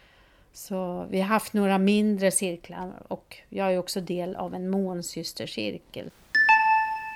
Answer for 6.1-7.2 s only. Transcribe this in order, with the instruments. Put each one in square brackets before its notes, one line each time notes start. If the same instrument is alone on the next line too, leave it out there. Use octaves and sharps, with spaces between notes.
[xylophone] A6
A5